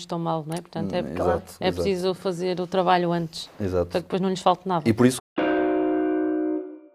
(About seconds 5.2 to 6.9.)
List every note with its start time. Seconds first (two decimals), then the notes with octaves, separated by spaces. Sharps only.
5.38 D#4 F#4 C5 D5 F5